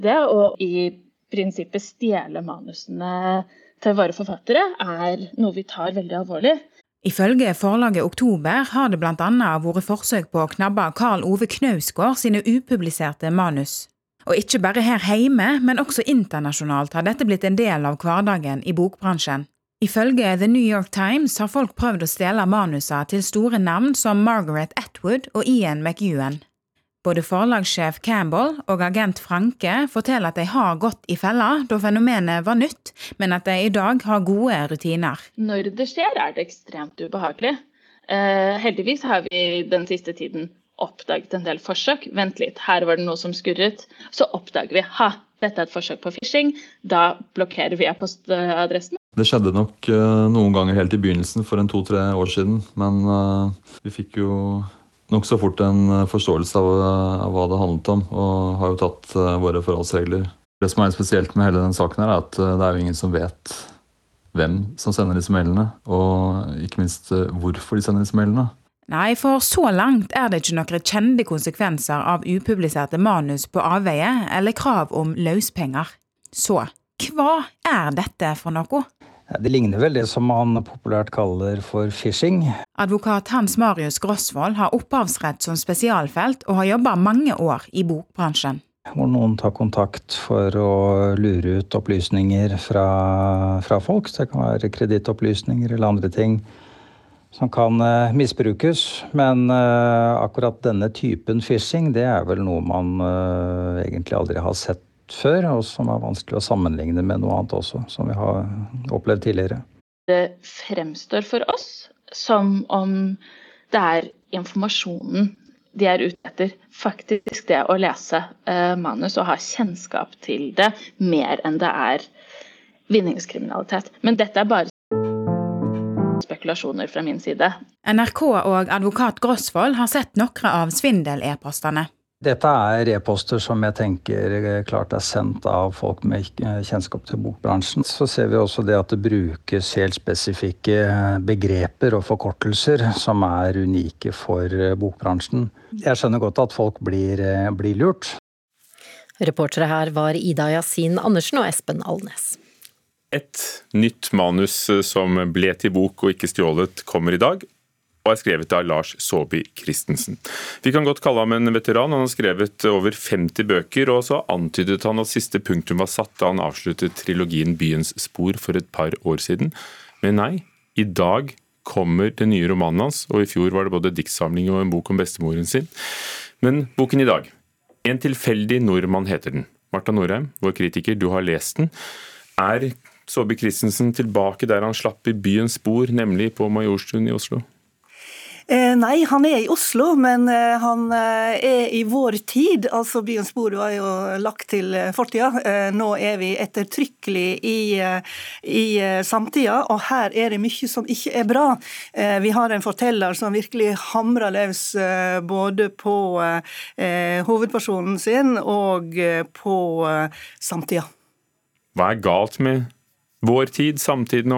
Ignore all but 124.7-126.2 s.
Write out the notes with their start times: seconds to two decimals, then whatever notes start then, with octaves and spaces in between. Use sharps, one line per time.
124.91 A2 A4
125.27 F3
125.62 A2
125.97 E3 G3